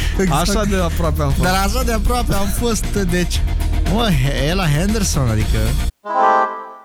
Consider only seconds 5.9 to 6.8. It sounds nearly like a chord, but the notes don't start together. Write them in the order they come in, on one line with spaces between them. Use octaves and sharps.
G#3 E4 C4 A3 G4